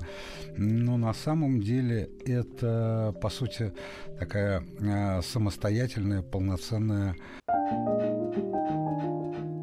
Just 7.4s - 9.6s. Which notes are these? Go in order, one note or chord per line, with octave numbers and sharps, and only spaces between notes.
F5
D4 G5
A#2
G#3 D#5
D#4
F4
G3
D#4 G5
D#3
D4 G#5
F4
F4
D#3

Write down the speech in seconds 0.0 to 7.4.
Да, да. Но на самом деле это, по сути, такая э, самостоятельная, полноценная,